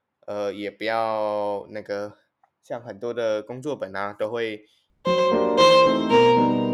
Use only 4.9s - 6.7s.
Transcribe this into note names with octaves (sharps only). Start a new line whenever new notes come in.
F#3 C5
A#3 D4 G4 A#4
E3 C5
A3 C4 D#4
B2 A#4
G3 B3 D#4